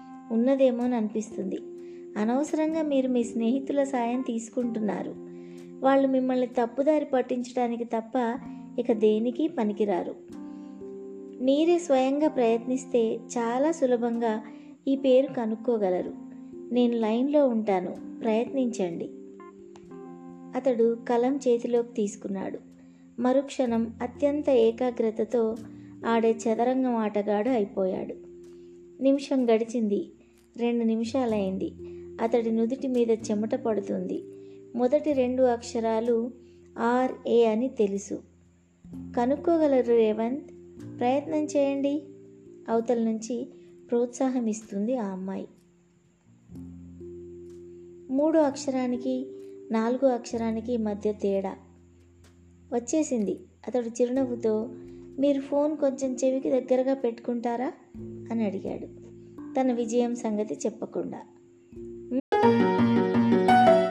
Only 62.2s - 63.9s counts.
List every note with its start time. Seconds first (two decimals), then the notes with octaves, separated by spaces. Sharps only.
62.32 G#4
62.43 A#2 A#4
62.60 F#3
62.78 A#2
62.96 F#3
63.14 A#2
63.32 F#3
63.48 A#2 F#5
63.67 F#3 E5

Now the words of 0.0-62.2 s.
ఉన్నదేమోననిపిస్తుంది అనవసరంగా మీరు మీ స్నేహితుల సాయం తీసుకుంటున్నారు. వాళ్ళు మిమ్మల్ని తప్పుదారి పట్టించడానికి తప్ప ఇక దేనికి పనికిరారు. మీరే స్వయంగా ప్రయత్నిస్తే చాలా సులభంగా ఈ పేరు కనుక్కోగలరు. నేను లైన్లో ఉంటాను. ప్రయత్నించండి. అతడు కలం చేతిలోకి తీసుకున్నాడు. మరుక్షణం అత్యంత ఏకాగ్రతతో ఆడే చదరంగం ఆటగాడు అయిపోయాడు. నిమిషం గడిచింది. రెండు నిమిషాలైంది. అతడి నుదుటి మీద చెమట పడుతుంది. మొదటి రెండు అక్షరాలు ఆర్ఏ అని తెలుసు. కనుక్కోగలరు రేవంత్? ప్రయత్నం చేయండి. అవతల నుంచి ప్రోత్సాహం ఇస్తుంది ఆ అమ్మాయి. మూడో అక్షరానికి నాలుగో అక్షరానికి మధ్య తేడా. వచ్చేసింది. అతడు చిరునవ్వుతో మీరు ఫోన్ కొంచెం చెవికి దగ్గరగా పెట్టుకుంటారా? అని అడిగాడు. తన విజయం సంగతి చెప్పకుండా.